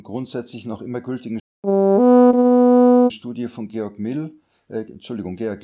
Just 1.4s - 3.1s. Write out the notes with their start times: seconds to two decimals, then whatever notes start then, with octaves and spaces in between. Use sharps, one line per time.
1.65 G3
1.98 B3
2.33 B3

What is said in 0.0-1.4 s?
grundsätzlich noch immer gültigen